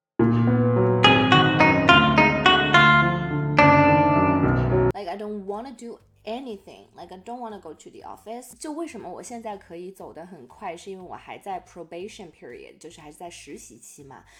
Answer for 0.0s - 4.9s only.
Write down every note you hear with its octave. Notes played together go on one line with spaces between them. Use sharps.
A#2
B3
F#3
G#1 G#4
D#3 F#4
F#2 D#4
D2 F4
G#3 D#4
D3 F#4
D2 F4
F3
D3
F#1 D4
D#3
F#2
B1
F#3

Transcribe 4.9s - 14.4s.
Like I don't want to do anything. Like I don't want to go to the office. 就为什么我现在可以走得很快，是因为我还在 probation period，就是还是在实习期嘛。